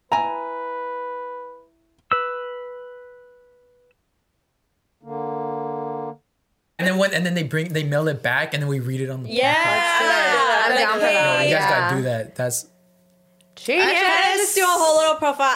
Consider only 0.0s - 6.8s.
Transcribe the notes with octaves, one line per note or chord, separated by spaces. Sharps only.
E4 B4 G#5 A#5
B4 E6
D3 A#3